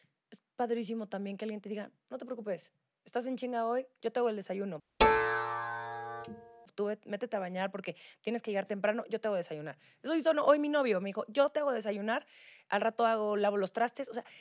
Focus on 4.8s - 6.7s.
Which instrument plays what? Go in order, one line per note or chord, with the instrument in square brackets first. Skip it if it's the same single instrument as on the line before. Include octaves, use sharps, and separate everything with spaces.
[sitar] A#2 [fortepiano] A4 [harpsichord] C#5 D5 A5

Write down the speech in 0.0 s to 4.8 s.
Es padrísimo también que alguien te diga, no te preocupes, estás en chinga hoy, yo te hago el desayuno.